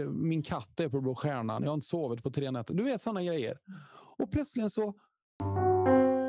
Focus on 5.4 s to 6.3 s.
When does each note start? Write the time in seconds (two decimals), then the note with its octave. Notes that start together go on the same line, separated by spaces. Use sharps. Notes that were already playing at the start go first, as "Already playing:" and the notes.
Already playing: G2
5.56 F#4
5.86 C4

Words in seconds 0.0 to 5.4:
Min katt är på Blå Stjärnan. Jag har inte sovit på tre nätter. Du vet sådana grejer. Och plötsligt så,